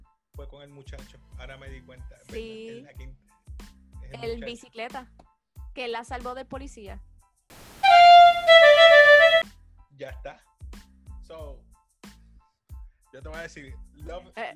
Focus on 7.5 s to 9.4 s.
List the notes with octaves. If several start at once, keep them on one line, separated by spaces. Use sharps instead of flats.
G5
F5
E5
D5
E5
D5
D5
E5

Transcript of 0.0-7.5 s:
fue con el muchacho. Ahora me di cuenta. Sí. es la que- es El bicicleta, que la salvó del policía.